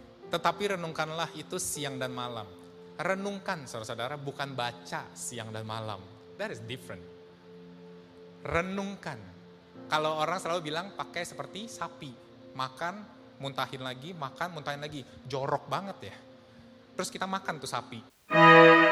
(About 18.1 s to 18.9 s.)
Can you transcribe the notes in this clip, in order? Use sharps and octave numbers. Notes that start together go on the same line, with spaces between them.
E3 D#5